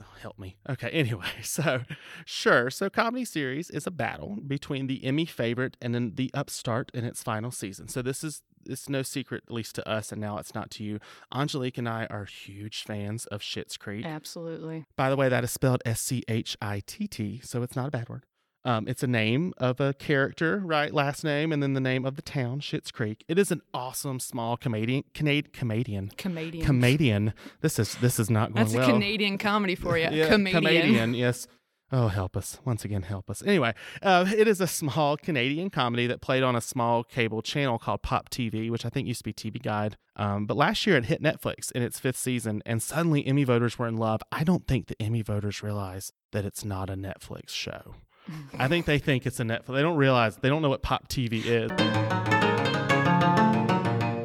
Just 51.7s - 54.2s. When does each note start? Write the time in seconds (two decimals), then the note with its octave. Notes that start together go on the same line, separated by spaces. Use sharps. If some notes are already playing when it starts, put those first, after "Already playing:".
Already playing: F#3 D5
51.78 A2 C5
51.94 A2
52.10 F#3
52.26 A2
52.31 A4
52.42 G#3 A#4
52.58 C#3
52.65 C5
52.74 G#3
52.89 C#3 C#5
53.05 F3
53.21 F3
53.37 A3
53.53 A#2
53.69 F#3
53.85 A#2
54.01 A#2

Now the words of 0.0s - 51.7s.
Oh, help me. Okay, anyway, so sure. So comedy series is a battle between the Emmy favorite and then the upstart in its final season. So this is it's no secret, at least to us, and now it's not to you. Angelique and I are huge fans of Schitt's Creek. Absolutely. By the way, that is spelled S C H I T T, so it's not a bad word. Um, it's a name of a character, right? Last name, and then the name of the town, Schitt's Creek. It is an awesome small comedian, Canadian, comedian, Comedian. comedian. This is this is not going That's well. a Canadian comedy for you. Yeah, comedian. comedian, yes. Oh, help us. Once again, help us. Anyway, uh, it is a small Canadian comedy that played on a small cable channel called Pop TV, which I think used to be TV Guide. Um, but last year it hit Netflix in its fifth season, and suddenly Emmy voters were in love. I don't think the Emmy voters realize that it's not a Netflix show. I think they think it's a Netflix. They don't realize, they don't know what Pop TV is.